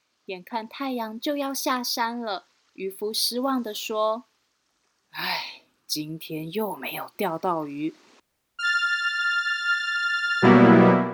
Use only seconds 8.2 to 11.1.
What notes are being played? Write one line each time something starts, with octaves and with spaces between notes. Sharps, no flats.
F6 A6
B2 F#3 G3 A#3 B3 E4